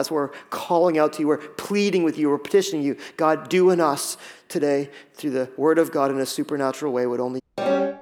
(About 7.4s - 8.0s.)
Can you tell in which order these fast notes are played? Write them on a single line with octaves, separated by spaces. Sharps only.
G3 F#4 C#4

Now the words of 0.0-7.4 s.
That's why we're calling out to you. We're pleading with you. We're petitioning you. God, do in us today through the word of God in a supernatural way what only